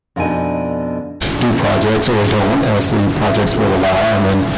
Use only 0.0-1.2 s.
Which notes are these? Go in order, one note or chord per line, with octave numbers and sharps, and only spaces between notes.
F2 B2 D3 D4 D#4 G#5